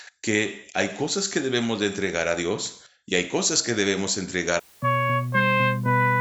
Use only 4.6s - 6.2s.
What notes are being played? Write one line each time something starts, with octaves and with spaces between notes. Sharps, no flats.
B2 C#5
B2
G3 C5
B2
B2 B4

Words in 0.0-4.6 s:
que hay cosas que debemos de entregar a Dios y hay cosas que debemos entregar